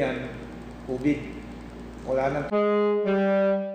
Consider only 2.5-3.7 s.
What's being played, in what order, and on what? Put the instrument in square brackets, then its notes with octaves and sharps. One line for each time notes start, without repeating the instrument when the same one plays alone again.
[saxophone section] G#3
G3